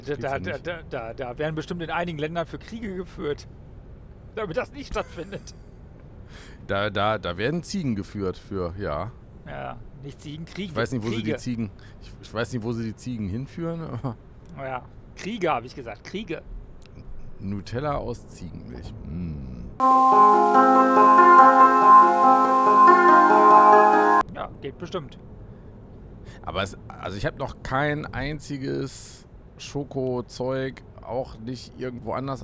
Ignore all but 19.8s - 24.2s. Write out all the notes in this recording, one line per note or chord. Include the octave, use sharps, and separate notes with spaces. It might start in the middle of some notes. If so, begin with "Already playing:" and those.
Already playing: C4
C5
G#3
F4
C4
C5
G#3
F4
C4
C5
G#3
F4
C4
C5
G#3
F4
D#4
G#3
G#3
G#4
D#4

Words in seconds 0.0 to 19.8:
da, ja da, da, da werden bestimmt in einigen Ländern für Kriege geführt, damit das nicht stattfindet. Da, da, da werden Ziegen geführt für, ja. Ja, nicht Ziegen, Kriege. Ich weiß nicht, wo sie Kriege. die Ziegen. Ich, ich weiß nicht, wo sie die Ziegen hinführen, Ja, Kriege habe ich gesagt, Kriege. Nutella aus Ziegenmilch. Mm.